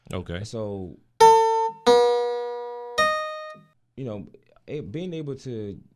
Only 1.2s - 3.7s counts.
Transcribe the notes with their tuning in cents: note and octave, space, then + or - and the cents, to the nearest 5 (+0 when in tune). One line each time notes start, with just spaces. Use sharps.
A4 +35
B3 -40
D#5 -10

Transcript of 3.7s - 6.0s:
you know, being able to